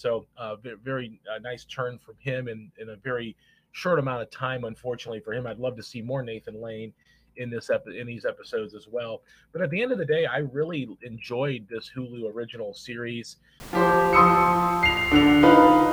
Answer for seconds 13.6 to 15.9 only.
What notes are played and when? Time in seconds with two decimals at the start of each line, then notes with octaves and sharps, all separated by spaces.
13.73 F3 G4 C5
14.13 F3 C6 D#6 E6 C#7
14.83 C7 F7
15.11 D3 F7
15.42 D#4 F4 B4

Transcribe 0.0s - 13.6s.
So, uh, very uh, nice turn from him in, in a very short amount of time, unfortunately for him. I'd love to see more Nathan Lane in this ep- in these episodes as well. But at the end of the day, I really enjoyed this Hulu original series.